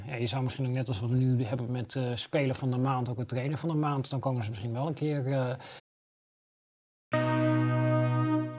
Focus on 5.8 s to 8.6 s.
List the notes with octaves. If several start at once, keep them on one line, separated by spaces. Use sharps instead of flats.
B2 D#4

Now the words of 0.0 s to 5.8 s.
Ja, je zou misschien ook net als wat we nu hebben met speler van de maand, ook een trainer van de maand. Dan komen ze misschien wel een keer